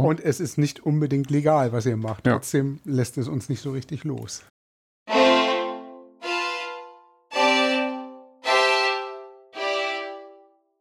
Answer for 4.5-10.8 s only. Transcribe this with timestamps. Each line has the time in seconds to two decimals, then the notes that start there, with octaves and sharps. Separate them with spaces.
5.10 A3 C4 F4
6.21 F4 B4 F5 A5
7.32 C4 G4 D5 A5
8.44 G4 C5 E5 A5
9.55 E4 G4 D5